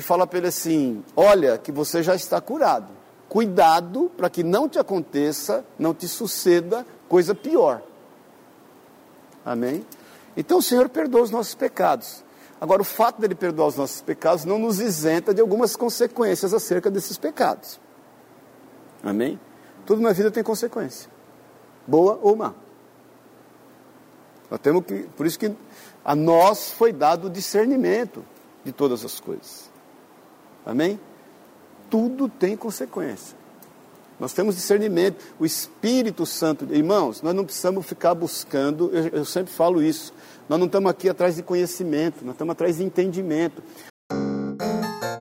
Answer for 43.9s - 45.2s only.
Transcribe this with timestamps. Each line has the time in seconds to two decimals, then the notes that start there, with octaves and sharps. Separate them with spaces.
44.11 C#2 F#2
44.60 F3 G#3 A3
44.82 G#4 A5 C6
45.02 A#2 C5 C#5 A5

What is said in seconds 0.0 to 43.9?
fala para ele assim: Olha, que você já está curado. Cuidado para que não te aconteça, não te suceda coisa pior. Amém? Então o Senhor perdoa os nossos pecados. Agora, o fato dele perdoar os nossos pecados não nos isenta de algumas consequências acerca desses pecados. Amém? Tudo na vida tem consequência, boa ou má. Nós temos que, por isso que a nós foi dado o discernimento de todas as coisas. Amém? Tudo tem consequência. Nós temos discernimento. O Espírito Santo, irmãos, nós não precisamos ficar buscando, eu, eu sempre falo isso. Nós não estamos aqui atrás de conhecimento, nós estamos atrás de entendimento.